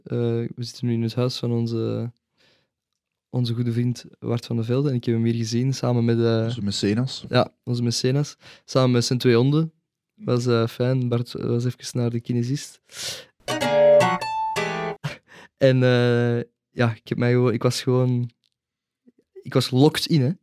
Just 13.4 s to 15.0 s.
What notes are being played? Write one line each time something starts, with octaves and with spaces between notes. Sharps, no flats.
D#4 G4 F#5
D3 A#3 C#4 G#4
F3 F#3 F#5
A5
E3 G#3 A3 G4